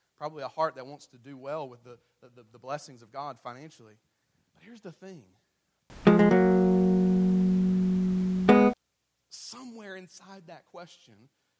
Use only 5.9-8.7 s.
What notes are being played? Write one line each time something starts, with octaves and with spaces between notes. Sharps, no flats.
F3 G#3
G#3
F#3 A#3
G#3 B3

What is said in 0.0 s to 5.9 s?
Probably a heart that wants to do well with the, the, the blessings of God financially. But here's the thing